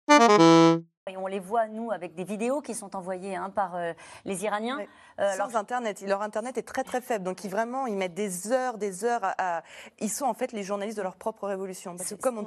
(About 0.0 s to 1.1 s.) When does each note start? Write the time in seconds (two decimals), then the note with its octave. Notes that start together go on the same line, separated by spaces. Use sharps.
0.09 D4
0.19 A#3
0.28 G#3
0.37 E3